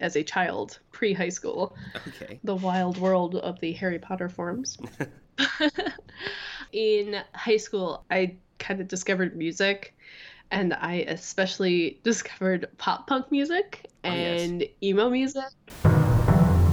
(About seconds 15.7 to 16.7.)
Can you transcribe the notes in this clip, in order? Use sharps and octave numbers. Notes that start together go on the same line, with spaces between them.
G2 B2 D3 D#3
D1 A#2
G2 D3 E3 F#3
F2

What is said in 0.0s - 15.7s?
as a child, pre high school. Okay. The wild world of the Harry Potter forums. in high school, I kind of discovered music and I especially discovered pop punk music Oh, yes. and emo music